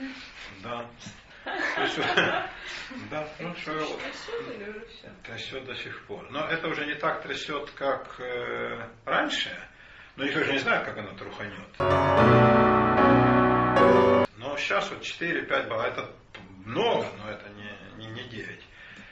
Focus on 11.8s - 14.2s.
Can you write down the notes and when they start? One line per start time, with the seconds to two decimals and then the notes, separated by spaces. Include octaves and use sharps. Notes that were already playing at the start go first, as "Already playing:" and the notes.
Already playing: G1 F#2 C#3 F#3 C#5
11.90 D5
12.17 B1 B2 A3 D5
12.97 B1 B2 F#3 C#4
13.76 G2 F#3 B3 C#5
13.96 D5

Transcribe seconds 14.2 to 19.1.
Но сейчас вот 4-5 баллов, это много, но это не, не, не 9.